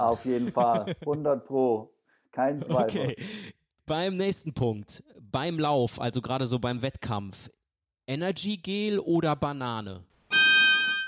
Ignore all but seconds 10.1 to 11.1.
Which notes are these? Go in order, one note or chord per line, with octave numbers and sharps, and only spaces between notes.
D#6 G6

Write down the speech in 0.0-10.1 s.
Auf jeden Fall. 100 Pro. Kein Zweifel. Okay. Beim nächsten Punkt. Beim Lauf, also gerade so beim Wettkampf. Energy Gel oder Banane?